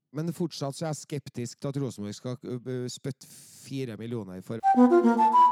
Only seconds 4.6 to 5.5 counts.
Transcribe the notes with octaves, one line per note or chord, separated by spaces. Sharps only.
G5
B3
F4
A#3
A5
B5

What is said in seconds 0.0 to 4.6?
Men fortsatt så er jeg skeptisk til at Rosenborg skal uh, spytte fire millioner for,